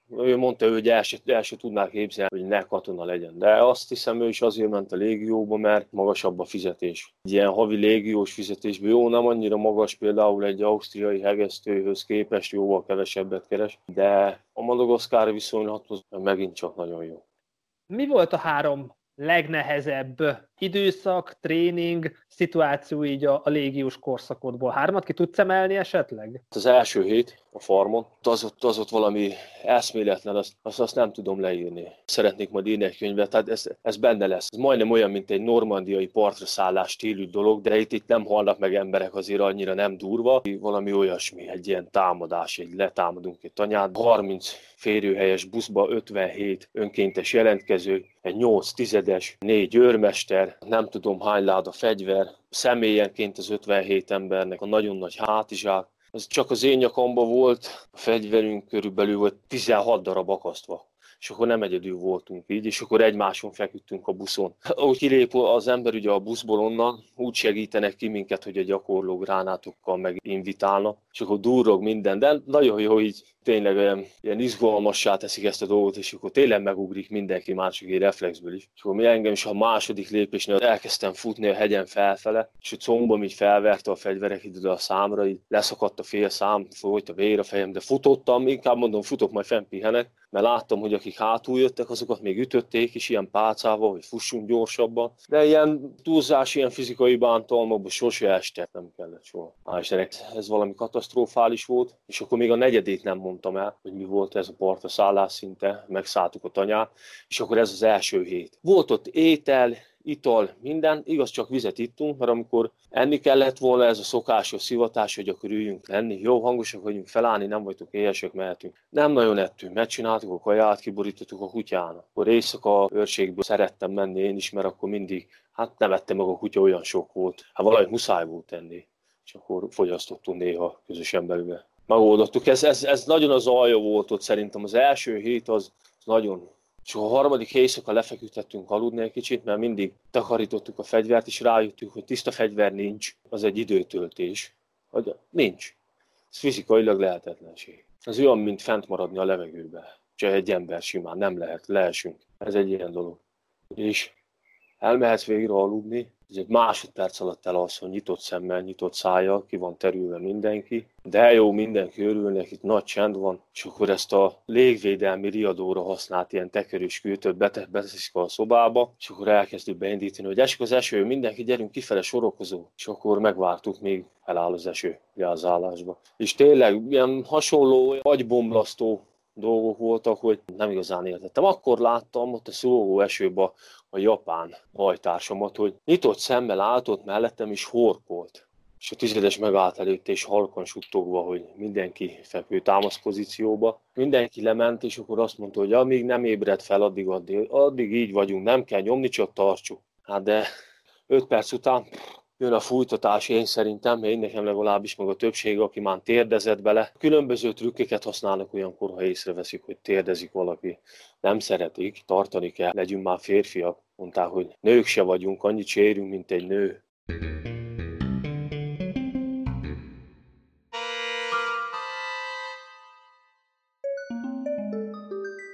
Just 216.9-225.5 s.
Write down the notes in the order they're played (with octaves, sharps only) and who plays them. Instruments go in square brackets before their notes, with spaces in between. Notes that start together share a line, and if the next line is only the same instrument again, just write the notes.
[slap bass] E2
D#2
A#2
E2
C2
D3
D3
F#3
C4
C4
B1
D2
[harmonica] A#3 B4 A#5
[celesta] D6 F6
[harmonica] C5 A5 B5 [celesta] D#6
[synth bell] C#5
F#6
A#3
C4
D5
G#3
A4
D#6
G4
G6
B6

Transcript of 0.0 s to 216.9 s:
Ő mondta, hogy el se, el se tudnák képzelni, hogy ne katona legyen. De azt hiszem, ő is azért ment a légióba, mert magasabb a fizetés. Egy ilyen havi légiós fizetésből jó, nem annyira magas például egy ausztriai hegesztőhöz képest jóval kevesebbet keres, de a madagaszkári viszonylathoz megint csak nagyon jó. Mi volt a három legnehezebb időszak, tréning, szituáció így a, a légiós korszakodból? Hármat ki tudsz emelni esetleg? Az első hét a farmon, az ott, az ott valami eszméletlen, azt, azt, azt nem tudom leírni. Szeretnék majd írni egy könyvet, tehát ez, ez benne lesz. Ez majdnem olyan, mint egy normandiai partra szállás stílű dolog, de itt, itt nem halnak meg emberek azért annyira nem durva. Valami olyasmi, egy ilyen támadás, egy letámadunk egy tanyát. 30 férőhelyes buszba 57 önkéntes jelentkező, egy 8 tizedes, négy őrmester, nem tudom hány láda fegyver, személyenként az 57 embernek a nagyon nagy hátizsák, ez csak az én nyakamba volt, a fegyverünk körülbelül volt 16 darab akasztva és akkor nem egyedül voltunk így, és akkor egymáson feküdtünk a buszon. Ahogy kilép az ember ugye a buszból onnan, úgy segítenek ki minket, hogy a gyakorló gránátokkal meg invitálnak, és akkor durrog minden, de nagyon jó, így tényleg olyan, ilyen izgalmassá teszik ezt a dolgot, és akkor tényleg megugrik mindenki már csak egy reflexből is. És akkor mi engem is a második lépésnél elkezdtem futni a hegyen felfele, és a combom így felverte a fegyverek ide a számra, így leszakadt a fél szám, folyt a vér a fejem, de futottam, inkább mondom, futok, majd fennpihenek, mert láttam, hogy akik hátul jöttek, azokat még ütötték, és ilyen pálcával, hogy fussunk gyorsabban. De ilyen túlzás, ilyen fizikai bántalmakban sose estek, nem kellett soha. Hál' ez valami katasztrofális volt, és akkor még a negyedét nem mondtam el, hogy mi volt ez a parta szállás szinte, megszálltuk a tanyát, és akkor ez az első hét. Volt ott étel, ital, minden, igaz csak vizet ittunk, mert amikor enni kellett volna ez a szokásos szivatás, hogy akkor üljünk lenni, jó hangosak vagyunk, felállni, nem vagyunk éhesek, mehetünk. Nem nagyon ettünk, megcsináltuk a kaját, kiborítottuk a kutyának. Akkor éjszaka őrségből szerettem menni én is, mert akkor mindig, hát nem ettem meg a kutya, olyan sok volt. Hát valahogy muszáj volt tenni, és akkor fogyasztottunk néha közösen belőle. Megoldottuk, ez, ez, ez nagyon az alja volt ott szerintem. Az első hét az nagyon és a harmadik éjszaka lefeküdtettünk aludni egy kicsit, mert mindig takarítottuk a fegyvert, és rájöttünk, hogy tiszta fegyver nincs, az egy időtöltés. Hogy nincs. Ez fizikailag lehetetlenség. Ez olyan, mint fent maradni a levegőbe. Csak egy ember simán nem lehet, leesünk. Ez egy ilyen dolog. És elmehetsz végre aludni, ez egy másodperc alatt elalszol, nyitott szemmel, nyitott szája, ki van terülve mindenki, de jó, mindenki örül, neki nagy csend van, és akkor ezt a légvédelmi riadóra használt ilyen tekerős kűtőt beteszik a szobába, és akkor elkezdjük beindítani, hogy esik az eső, mindenki gyerünk kifele sorokozó, és akkor megvártuk, még eláll az eső az. És tényleg ilyen hasonló, agybomlasztó dolgok voltak, hogy nem igazán értettem. Akkor láttam ott a szóló esőbe a japán hajtársamat, hogy nyitott szemmel állt ott mellettem is horkolt. És a tizedes megállt előtte, és halkan suttogva, hogy mindenki fekvő támaszpozícióba. Mindenki lement, és akkor azt mondta, hogy amíg nem ébred fel, addig, addig, addig így vagyunk, nem kell nyomni, csak tartsuk. Hát de öt perc után jön a fújtatás, én szerintem, én nekem legalábbis, meg a többség, aki már térdezett bele. Különböző trükköket használnak olyankor, ha észreveszik, hogy térdezik valaki. Nem szeretik, tartani kell, legyünk már férfiak. Mondták, hogy nők se vagyunk, annyit sérünk, mint egy nő.